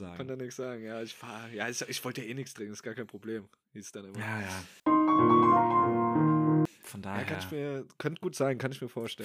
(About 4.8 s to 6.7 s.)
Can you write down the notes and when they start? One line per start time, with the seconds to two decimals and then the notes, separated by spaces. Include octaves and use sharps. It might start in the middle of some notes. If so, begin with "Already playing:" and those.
4.86 D#4 C6
5.08 C#6
5.19 A#2
5.29 C#6
5.43 C6
5.51 F4 A#5
5.70 C6
5.82 A#2
6.15 D#3
6.47 D#3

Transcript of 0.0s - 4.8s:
sagen. konnte er nichts sagen. Ja, ich fahr, ja, ich, ich wollte ja eh nichts trinken, ist gar kein Problem. Hieß dann immer. ja, ja.